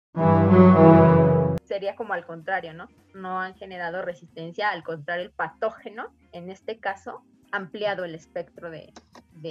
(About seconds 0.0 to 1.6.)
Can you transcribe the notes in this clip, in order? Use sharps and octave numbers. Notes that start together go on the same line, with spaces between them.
G2 E3
F#3
F#2 C#3 E3